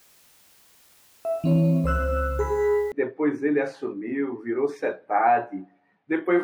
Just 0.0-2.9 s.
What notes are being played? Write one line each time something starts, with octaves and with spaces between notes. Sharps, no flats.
E5
E3 C4 C#5
C#2 C5 E6 F#6
G#4 B5 B6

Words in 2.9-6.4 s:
depois ele assumiu, virou CETAD, depois